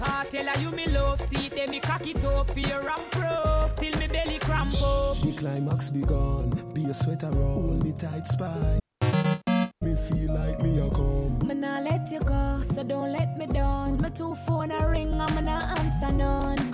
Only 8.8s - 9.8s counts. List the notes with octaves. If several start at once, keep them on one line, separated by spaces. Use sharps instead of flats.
G#2 B2
D#3 F#3
D#3 F#3
F#3 A#3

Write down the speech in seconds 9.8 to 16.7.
Me feel like me a come. Me nah let you go, so don't let me down. My two phone a ring, I'm not answer none.